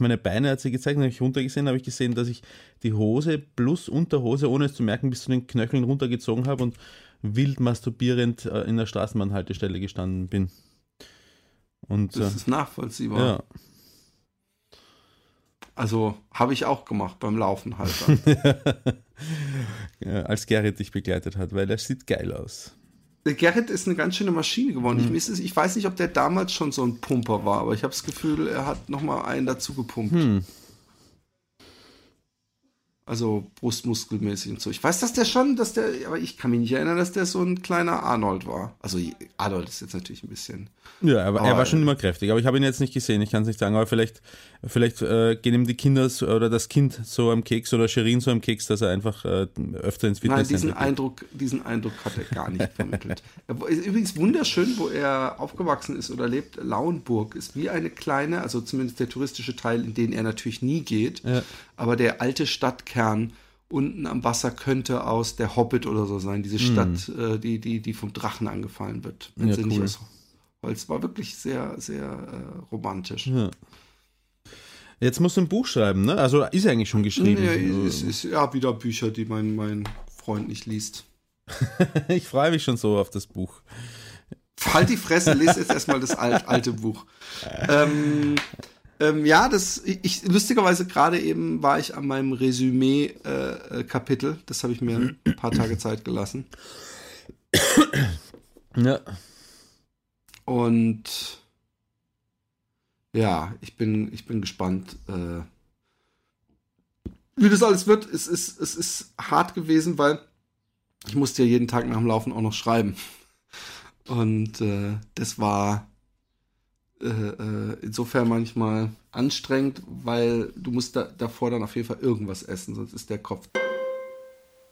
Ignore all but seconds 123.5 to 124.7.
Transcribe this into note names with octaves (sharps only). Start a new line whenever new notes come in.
C5